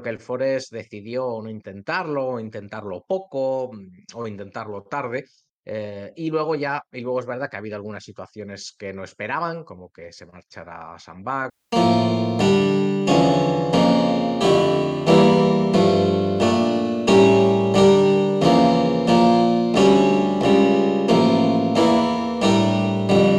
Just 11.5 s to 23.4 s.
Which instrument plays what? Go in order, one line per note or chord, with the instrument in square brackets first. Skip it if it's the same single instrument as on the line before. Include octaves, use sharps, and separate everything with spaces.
[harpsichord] A2 F3 A#3
D3 G3 D4
E2 D3 F3 C#4
F2 C#3 F3 A#3
F2 D3 A3 E4 G4
E2 E3 G3 A#3 E4
G2 F3 A3
A#2 A3 D4
A2 G3 C#4 G4 A#4
D3 G3 D4 G4 A#4
E2 C#3 F3 A#3
A#2 F3 A#3
D2 D3 G3 C#4 G4
C#2 C#3 G3
A1 A2 F3 A#3
E2 E3 A#3 E4
A2 G3 D4 G4 A#4
F2 D3 G3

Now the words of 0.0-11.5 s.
que el Forest decidió no intentarlo, o intentarlo poco, mm, o intentarlo tarde, eh, y luego ya, y luego es verdad que ha habido algunas situaciones que no esperaban, como que se marchara Samba,